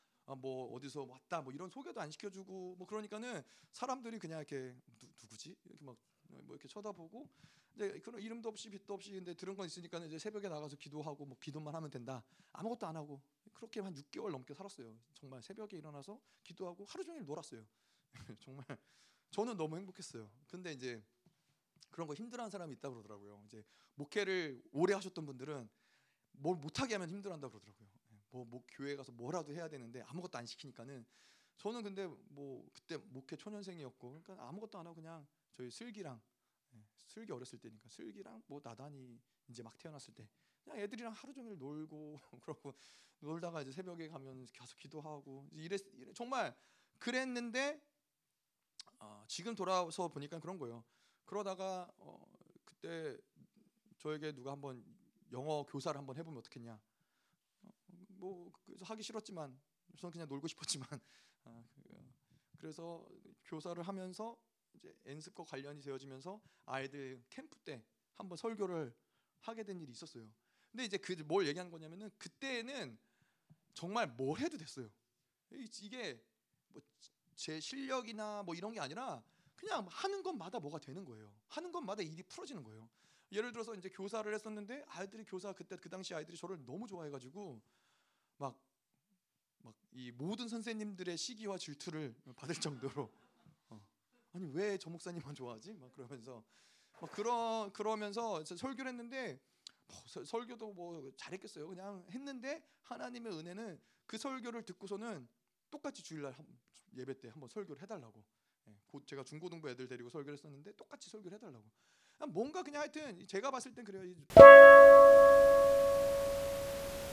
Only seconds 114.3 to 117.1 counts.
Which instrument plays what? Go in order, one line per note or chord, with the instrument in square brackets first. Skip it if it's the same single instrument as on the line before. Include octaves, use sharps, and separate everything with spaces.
[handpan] C#5 E5